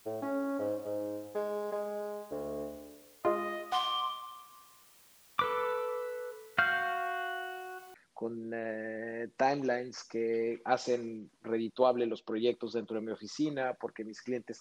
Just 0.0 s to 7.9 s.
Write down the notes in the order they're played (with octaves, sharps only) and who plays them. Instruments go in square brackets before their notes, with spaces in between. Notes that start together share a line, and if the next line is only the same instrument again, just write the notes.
[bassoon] A2
C#4
G#2
G#2
G#3
G#3
D2
[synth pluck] G#3 F4 [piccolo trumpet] D#5
[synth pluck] F#5 [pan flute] C6 [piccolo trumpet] D6
[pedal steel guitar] A4 B4 D6
F#4 F5 F6 G6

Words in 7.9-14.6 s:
con eh, timelines que hacen redituable los proyectos dentro de mi oficina, porque mis clientes